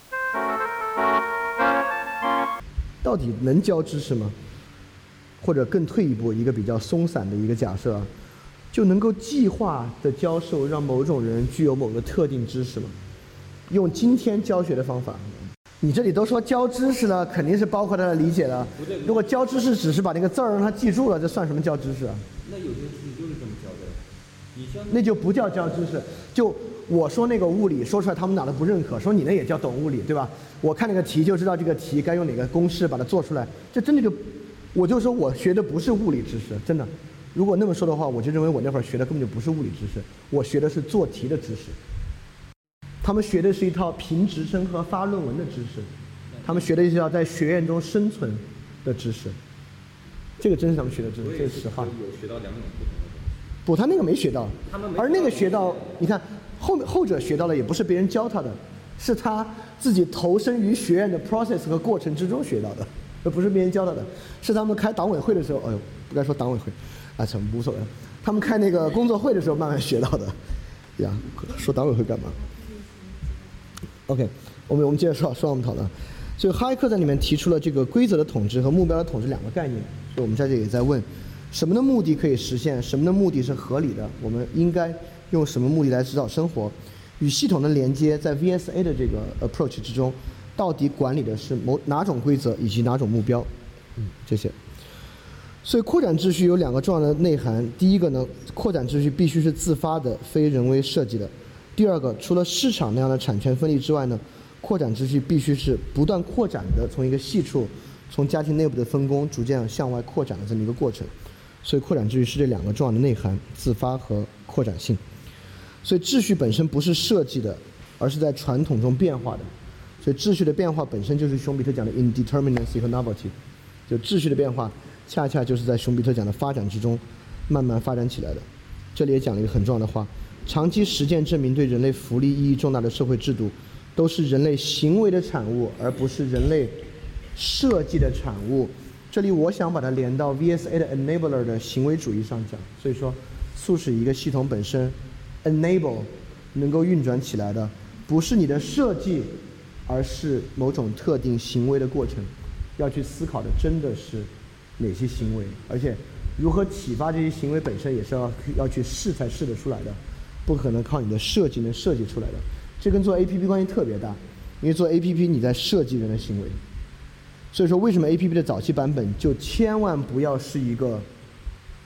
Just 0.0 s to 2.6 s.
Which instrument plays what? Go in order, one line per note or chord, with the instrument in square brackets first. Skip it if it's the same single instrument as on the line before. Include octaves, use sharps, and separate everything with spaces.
[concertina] C5
A3 C#4 F#4 A#4
A4
C5
A#4
A4
A3 C#4 F#4 A#4
A#3 C#4 F4 C5
C#5
A5
A5
A#3 C#4 F4 C6
C#6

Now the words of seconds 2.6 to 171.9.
到底能教知识吗？或者更退一步，一个比较松散的一个假设，就能够计划的教授让某种人具有某个特定知识吗？用今天教学的方法，你这里都说教知识了，肯定是包括他的理解了。如果教知识只是把那个字儿让他记住了，这算什么教知识啊？那有些知识就是这么教的。你像那就不叫教知识。就我说那个物理说出来，他们哪都不认可，说你那也叫懂物理，对吧？我看那个题就知道这个题该用哪个公式把它做出来，这真的就，我就说我学的不是物理知识，真的。如果那么说的话，我就认为我那会儿学的根本就不是物理知识，我学的是做题的知识。他们学的是一套评职称和发论文的知识，他们学的是一套在学院中生存的知识。这个真是他们学的知识，这是实话。有学到两种不同的。不，他那个没学到他们，而那个学到，你看后面后者学到了，也不是别人教他的，是他自己投身于学院的 process 和过程之中学到的，而不是别人教他的，是他们开党委会的时候，哎呦，不该说党委会，啊，什么无所谓，他们开那个工作会的时候慢慢学到的，呀，说党委会干嘛？OK，我们我们接着说，说我们讨论。所以哈耶克在里面提出了这个规则的统治和目标的统治两个概念。所以我们在这里也在问，什么的目的可以实现，什么的目的是合理的？我们应该用什么目的来指导生活？与系统的连接，在 VSA 的这个 approach 之中，到底管理的是某哪种规则以及哪种目标？嗯，这些。所以扩展秩序有两个重要的内涵。第一个呢，扩展秩序必须是自发的，非人为设计的。第二个，除了市场那样的产权分立之外呢，扩展秩序必须是不断扩展的，从一个细处，从家庭内部的分工，逐渐向外扩展的这么一个过程。所以，扩展秩序是这两个重要的内涵：自发和扩展性。所以，秩序本身不是设计的，而是在传统中变化的。所以，秩序的变化本身就是熊彼特讲的 indeterminacy 和 novelty。就秩序的变化，恰恰就是在熊彼特讲的发展之中慢慢发展起来的。这里也讲了一个很重要的话：长期实践证明，对人类福利意义重大的社会制度，都是人类行为的产物，而不是人类设计的产物。这里我想把它连到 VSA 的 enabler 的行为主义上讲。所以说，促使一个系统本身 enable 能够运转起来的，不是你的设计，而是某种特定行为的过程。要去思考的真的是哪些行为，而且如何启发这些行为本身也是要要去试才试得出来的，不可能靠你的设计能设计出来的。这跟做 APP 关系特别大，因为做 APP 你在设计人的行为。所以说，为什么 APP 的早期版本就千万不要是一个